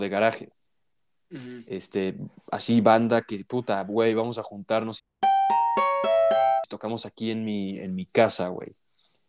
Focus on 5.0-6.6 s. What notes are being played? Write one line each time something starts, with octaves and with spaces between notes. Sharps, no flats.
G5
A#5
C#5
E5
G5